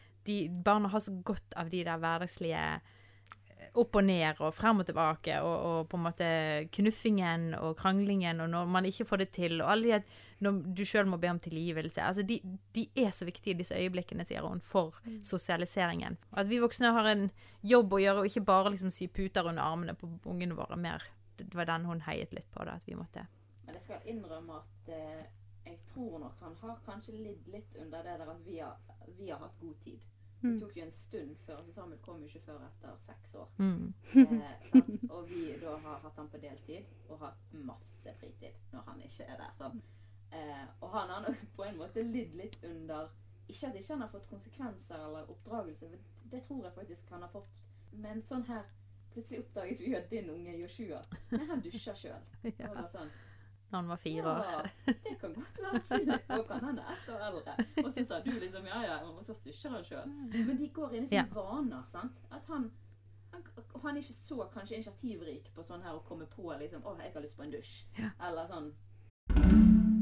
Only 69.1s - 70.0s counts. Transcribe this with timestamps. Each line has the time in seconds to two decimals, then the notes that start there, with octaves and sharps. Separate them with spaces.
69.30 C4
69.36 D4
69.43 F#3
69.50 A3